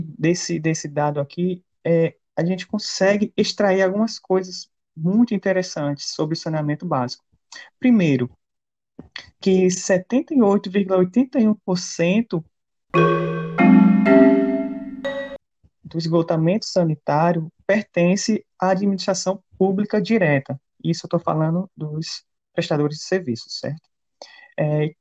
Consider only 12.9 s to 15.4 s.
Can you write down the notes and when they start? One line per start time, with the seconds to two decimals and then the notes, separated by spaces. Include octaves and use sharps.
12.94 E3 F4 G#4 A#4
13.58 F#3 G#3 C4 D4 F4
14.06 C4 C#4 G4 E5
15.05 C#5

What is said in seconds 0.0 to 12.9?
desse, desse dado aqui, é, a gente consegue extrair algumas coisas muito interessantes sobre o saneamento básico. Primeiro, que 78,81%